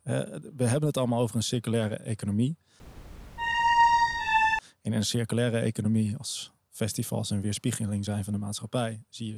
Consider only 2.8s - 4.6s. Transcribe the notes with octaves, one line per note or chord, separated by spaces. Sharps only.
A#5
A5